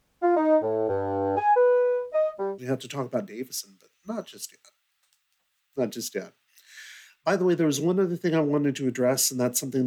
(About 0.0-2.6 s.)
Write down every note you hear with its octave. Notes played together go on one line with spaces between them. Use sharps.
F4
D#4
A2
G2
G#5
B4
D#5
G3